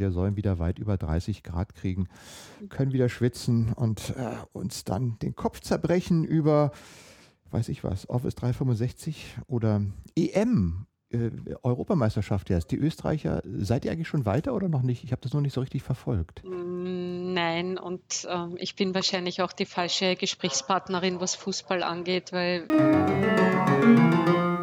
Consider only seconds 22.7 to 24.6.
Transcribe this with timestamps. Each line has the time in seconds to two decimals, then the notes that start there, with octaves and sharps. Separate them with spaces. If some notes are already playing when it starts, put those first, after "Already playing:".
Already playing: D#4
22.78 C#3
22.93 F#2
23.07 G3
23.23 A3
23.37 F#3
23.52 D2
23.67 C#3
23.82 A#3
23.97 E3
24.12 F3
24.27 F3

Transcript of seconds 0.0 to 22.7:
Wir sollen wieder weit über 30 Grad kriegen, können wieder schwitzen und äh, uns dann den Kopf zerbrechen über, weiß ich was, Office 365 oder EM äh, Europameisterschaft jetzt. Die Österreicher, seid ihr eigentlich schon weiter oder noch nicht? Ich habe das noch nicht so richtig verfolgt. Mm, nein, und ähm, ich bin wahrscheinlich auch die falsche Gesprächspartnerin, was Fußball angeht, weil